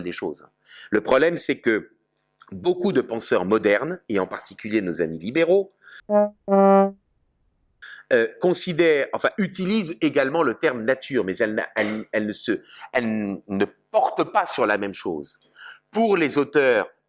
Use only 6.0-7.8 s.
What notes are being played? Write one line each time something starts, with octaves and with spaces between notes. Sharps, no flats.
G#3
G3